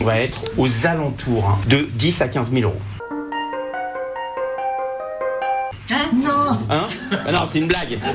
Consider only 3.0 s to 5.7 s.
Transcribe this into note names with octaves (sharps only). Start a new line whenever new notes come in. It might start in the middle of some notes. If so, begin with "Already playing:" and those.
Already playing: A#4
D4
A#5
C5
F#5
C5
A#5
C5
G5
C5
D#5
C5
G5